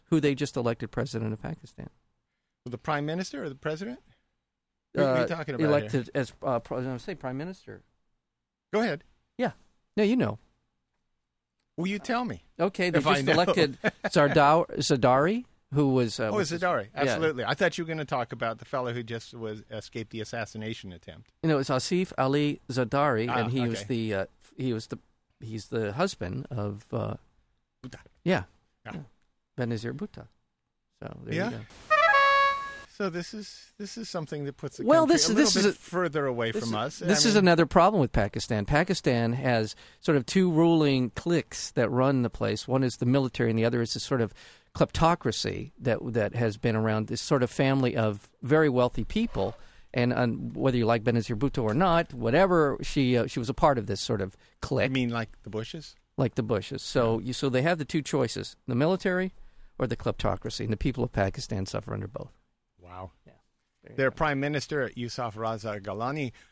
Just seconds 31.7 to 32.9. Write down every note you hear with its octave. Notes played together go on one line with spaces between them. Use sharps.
D#5
D5
E5
G#5
C#5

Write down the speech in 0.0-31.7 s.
Who they just elected president of Pakistan? The prime minister or the president? Who, are Uh, you talking about? here? elected as uh, pro- I to say prime minister. Go ahead. Yeah. No, you know. Will you tell me? Okay, they just elected Zardar- Zadari, who was uh, oh, was- Zadari. yeah. Absolutely. I thought you were going to talk about the fellow who just was escaped the assassination attempt. You know, it's Asif Ali Zardari, Ah, and he was the uh, he was the he's the husband of uh, Buddha. yeah, Yeah. yeah. Benazir Bhutto. So yeah.